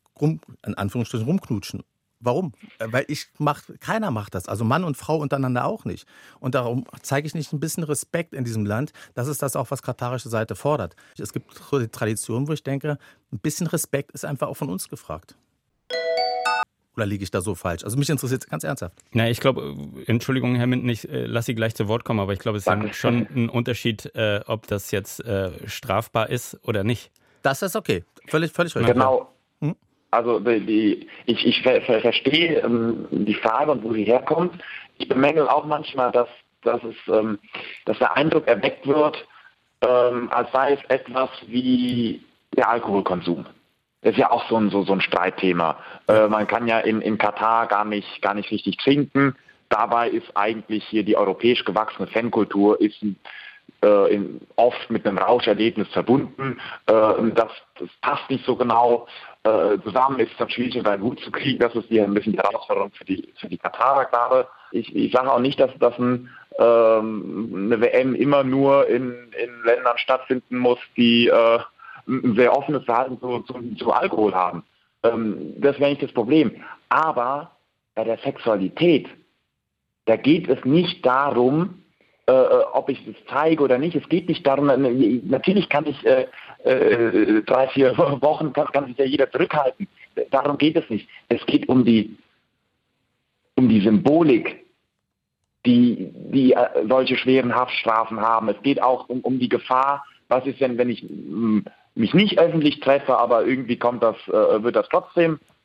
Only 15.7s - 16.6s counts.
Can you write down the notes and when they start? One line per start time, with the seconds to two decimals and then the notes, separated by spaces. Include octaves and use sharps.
15.90 B4 E5
16.17 F#5
16.45 A5 D#6 F#6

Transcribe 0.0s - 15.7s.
rum, in Anführungsstrichen rumknutschen? Warum? Äh, weil ich mach, keiner macht das. Also Mann und Frau untereinander auch nicht. Und darum zeige ich nicht ein bisschen Respekt in diesem Land. Das ist das auch, was katarische Seite fordert. Es gibt Traditionen, wo ich denke, ein bisschen Respekt ist einfach auch von uns gefragt.